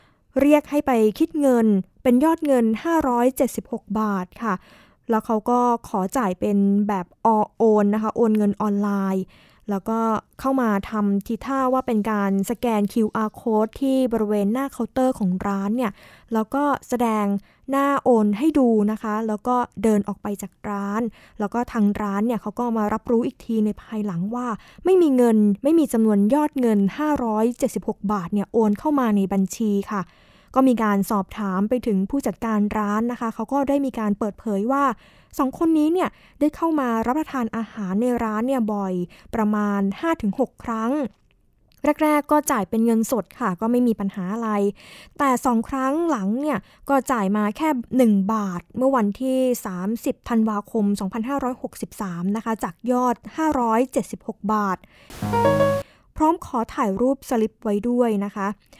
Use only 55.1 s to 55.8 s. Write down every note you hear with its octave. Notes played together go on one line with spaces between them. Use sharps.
G#2
A#4
D#3 C#5
C#5